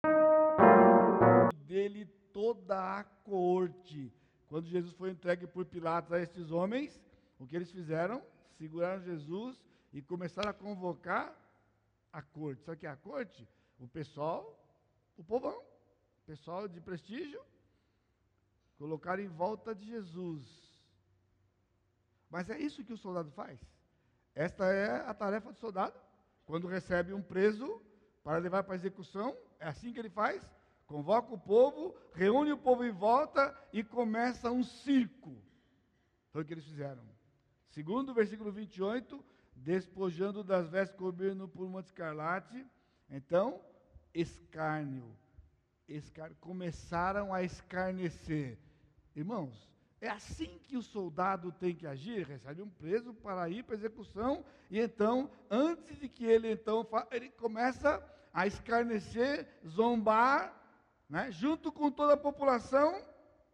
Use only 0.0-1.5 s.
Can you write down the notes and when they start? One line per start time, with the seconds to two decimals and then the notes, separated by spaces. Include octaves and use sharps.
0.04 D#4
0.58 F#3 G3 A3 A#3 F4
1.21 A#2 F#3 B3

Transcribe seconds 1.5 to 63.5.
dele toda a corte. Quando Jesus foi entregue por Pilatos a estes homens, o que eles fizeram? Seguraram Jesus e começaram a convocar a corte. Sabe o que é a corte? O pessoal, o povão, pessoal de prestígio, colocaram em volta de Jesus. Mas é isso que o soldado faz. Esta é a tarefa do soldado. Quando recebe um preso para levar para a execução, é assim que ele faz: convoca o povo, reúne o povo em volta e começa um circo. Foi o que eles fizeram. Segundo o versículo 28, despojando das vestes cobrindo por uma escarlate, então, escárnio. Escar... Começaram a escarnecer. Irmãos, é assim que o soldado tem que agir, recebe um preso para ir para a execução, e então, antes de que ele então ele começa a escarnecer, zombar, né, junto com toda a população.